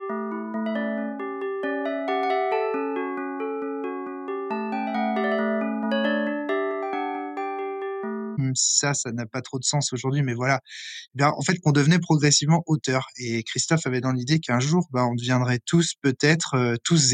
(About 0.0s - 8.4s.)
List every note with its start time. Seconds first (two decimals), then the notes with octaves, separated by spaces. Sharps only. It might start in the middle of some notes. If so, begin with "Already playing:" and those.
Already playing: G4
0.09 A3
0.32 E4
0.54 A3
0.66 E5
0.75 C#4 D5
0.98 C#4
1.20 G4
1.41 G4
1.63 C#4 D5
1.86 C#4 E5
2.08 G4 F#5
2.23 F#5
2.30 G4 E5
2.52 A4 A5
2.74 C#4
2.96 F#4
3.17 C#4
3.40 A4
3.62 C#4
3.84 F#4
4.07 C#4
4.28 G4
4.50 A3 A5
4.72 C#4 G5
4.87 E5
4.94 A3 F#5
5.16 G4 E5
5.24 D5
5.32 E5
5.39 A3
5.61 C#4
5.83 A3
5.92 C#5
6.04 D4 D5
6.27 D4
6.49 G4 E5
6.71 G4
6.83 G5
6.93 D4 F#5
7.15 D4
7.37 G4 G5
7.59 G4
7.82 G4
8.03 A3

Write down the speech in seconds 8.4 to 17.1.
même si ça, ça n'a pas trop de sens aujourd'hui, mais voilà, eh bien, en fait qu'on devenait progressivement auteur. Et Christophe avait dans l'idée qu'un jour, ben, on deviendrait tous peut-être, euh, tous